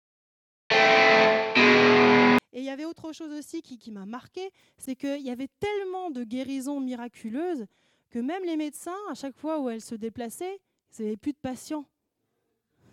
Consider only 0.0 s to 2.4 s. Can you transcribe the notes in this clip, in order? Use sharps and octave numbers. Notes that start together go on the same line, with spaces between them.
A3 C4
B2 G#3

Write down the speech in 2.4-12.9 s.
Et il y avait autre chose aussi qui, m'a marqué, c'est qu'il y avait tellement de guérisons miraculeuses que même les médecins, à chaque fois où elles se déplaçaient, ils n'avaient plus de patients.